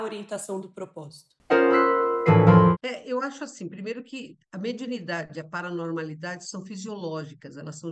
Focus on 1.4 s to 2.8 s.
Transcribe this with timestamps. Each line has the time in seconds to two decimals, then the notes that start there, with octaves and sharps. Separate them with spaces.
1.50 C#4 F4 A#4 C5 D#5 F#5
1.70 B5 C6 E6 F#6 B6 C7
2.26 A#1 A2 E3 F#4 B4 C7
2.47 F2 F3 A#4 B5 C6